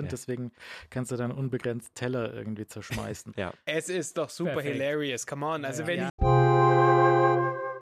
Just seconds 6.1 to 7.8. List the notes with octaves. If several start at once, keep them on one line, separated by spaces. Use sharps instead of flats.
C3 F4 G4 G#4 C5 G5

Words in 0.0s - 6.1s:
Ja. Deswegen kannst du dann unbegrenzt Teller irgendwie zerschmeißen. ja, Es ist doch super Perfekt. hilarious, come on. Also Ja. wenn Ja.